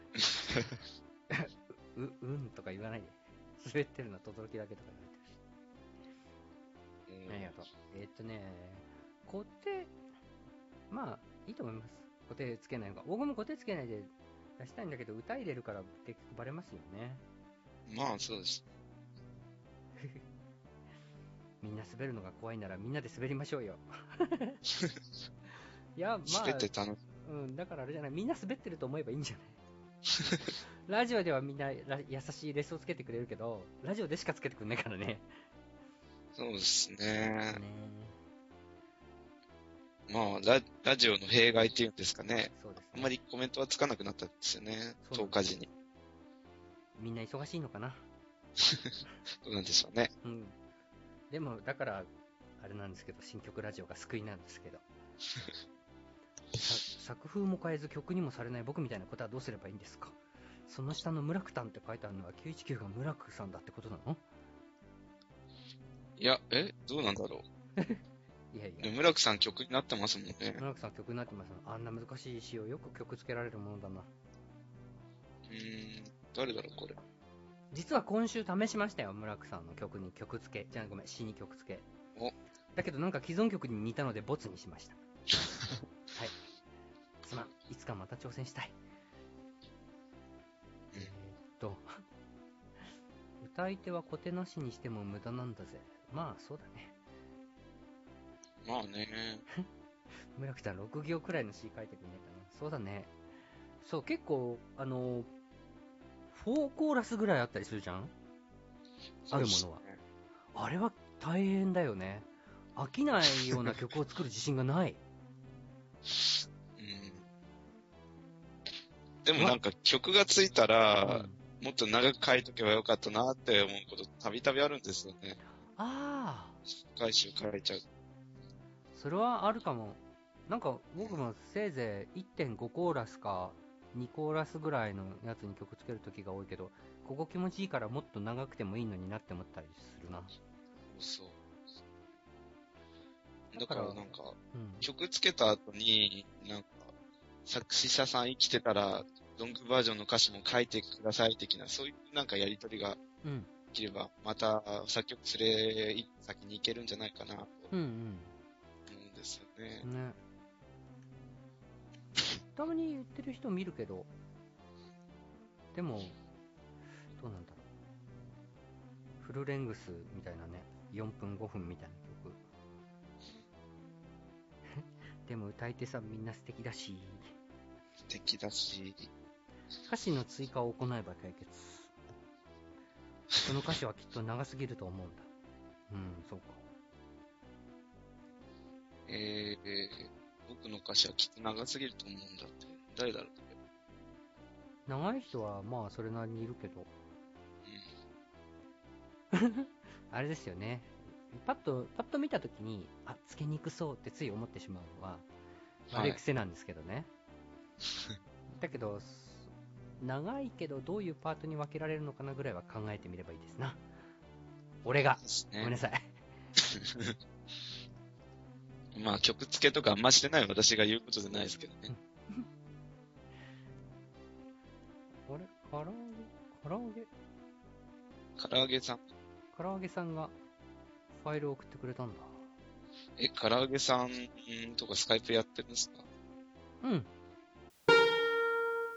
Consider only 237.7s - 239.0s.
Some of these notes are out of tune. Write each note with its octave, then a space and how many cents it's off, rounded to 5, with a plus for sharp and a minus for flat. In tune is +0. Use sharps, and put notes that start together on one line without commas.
A#4 -15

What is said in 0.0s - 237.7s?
う、うんとか言わないで。滑ってるのは轟だけとか言われてるし。うんありがとう。えーっとね、固定、まあ、いいと思います。固定つけないのが。僕も固定つけないで出したいんだけど、歌入れるから結局バレますよね。まあ、そうです。みんな滑るのが怖いならみんなで滑りましょうよ。いや、ま滑ってあ、楽しうん、だからあれじゃない、みんな滑ってると思えばいいんじゃない？ラジオではみんなら優しいレスをつけてくれるけど、ラジオでしかつけてくんないからね。そうですね。ねまあラ、ラジオの弊害っていうんですかね。そうですね。あんまりコメントはつかなくなったんですよね。そうなんです10日時に。みんな忙しいのかな？どうなんでしょうね。うん。でも、だから、あれなんですけど、新曲ラジオが救いなんですけど。さ作風も変えず曲にもされない僕みたいなことはどうすればいいんですか？その下の村久たんって書いてあるのは919が村久さんだってことなの？いや、え？どうなんだろう？いやいや、村木さん曲になってますもんね。村久さん曲になってますあんな難しい詩をよく曲つけられるものだな。うーん、誰だろう、これ。実は今週試しましたよ、村久さんの曲に曲付け。じゃあごめん、詩に曲付け。おだけどなんか既存曲に似たのでボツにしました。はい。すまん。いつかまた挑戦したい。えーっと、歌い手は小手なしにしても無駄なんだぜ。まあ、そうだね。まあね。村木さん6行くらいの詩書いてくんないかな。そうだね。そう、結構、あの、4コーラスぐらいあったりするじゃん？あるものはあれは大変だよね。飽きないような曲を作る自信がない。うん。でもなんか曲がついたら、もっと長く書いとけばよかったなって思うことたびたびあるんですよね。ああ、回収書いちゃう。それはあるかも。なんか僕もせいぜい1.5コーラスか 2コーラスぐらいのやつに曲つけるときが多いけど、ここ気持ちいいからもっと長くてもいいのになって思ったりするな。そう。だだかかららなんか、うん。曲つけた後に、なんか、作詞者さん生きてたら、ロングバージョンの歌詞も書いてください的な、そういうなんかやりとりがうん。できれば、また作曲すれ、先に行けるんじゃないかなとうん思うんですよねう。ん。ね。たまに言ってる人見るけど、でも、どうなんだろう。フルレングスみたいなね、4分5分みたいな でも歌い手さんみんな素敵だし、素敵だし、歌詞の追加を行えば解決。その歌詞はきっと長すぎると思うんだ。うん、そうか。えー、僕の歌詞はきっと長すぎると思うんだって。誰だろう長い人はまあそれなりにいるけど、うん。あれですよね。パッと、パッと見たときに、あ、つけにくそうってつい思ってしまうのは、悪い癖なんですけどね。だけど、す長いけどどういうパートに分けられるのかなぐらいは考えてみればいいですな。俺が。ですごめんなね。さい。まあ曲付けとかあんましてない私が言うことじゃないですけどね。あれ？唐揚げ？唐揚げ？唐揚げさん。唐揚げさんがファイルを送ってくれたんだ。え、唐揚げさんとかスカイプやってるんですか？うん。